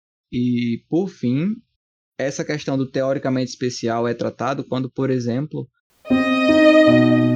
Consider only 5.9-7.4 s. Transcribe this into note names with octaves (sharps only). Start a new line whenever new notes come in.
C4 D#5
D#4
B2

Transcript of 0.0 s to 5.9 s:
E, por fim, essa questão do teoricamente especial é tratado quando, por exemplo,